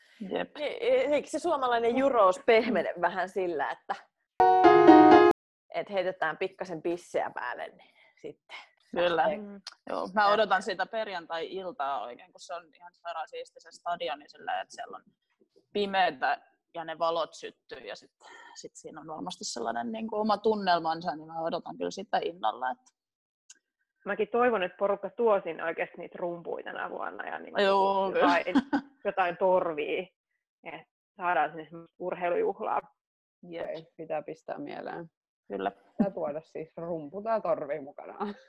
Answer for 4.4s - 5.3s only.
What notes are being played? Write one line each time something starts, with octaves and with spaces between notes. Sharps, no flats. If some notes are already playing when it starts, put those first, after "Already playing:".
Already playing: F#4 A#4
F4 G#4
D#4 F#4
F4 G#4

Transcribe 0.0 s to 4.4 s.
Jep. Eikö se suomalainen jurous pehmene vähän sillä, että,